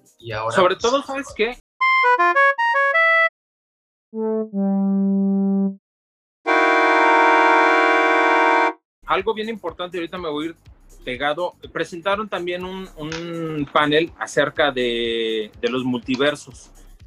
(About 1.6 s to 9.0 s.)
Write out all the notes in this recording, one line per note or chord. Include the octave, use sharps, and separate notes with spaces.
C6
B4
F4
C#5
A#5
C#5
E5
A3
G3
D#4 E4 F#4 A#4 F5 G5